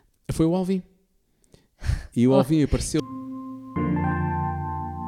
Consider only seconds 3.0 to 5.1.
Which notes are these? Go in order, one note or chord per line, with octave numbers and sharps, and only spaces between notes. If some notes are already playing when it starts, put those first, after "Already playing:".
Already playing: A#2 C4 C6
F2 D3 F3 A#3 C6
A5
G5
A5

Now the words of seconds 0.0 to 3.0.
foi o Alvin. E o Oh, Alvin apareceu.